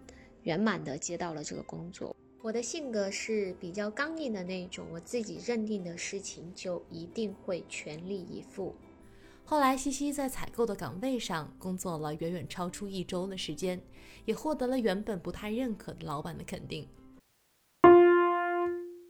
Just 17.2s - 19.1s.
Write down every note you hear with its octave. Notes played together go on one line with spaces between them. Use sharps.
F4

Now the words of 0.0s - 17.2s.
圆满的接到了这个工作。我的性格是比较刚硬的那种，我自己认定的事情就一定会全力以赴。后来，西西在采购的岗位上工作了远远超出一周的时间，也获得了原本不太认可的老板的肯定。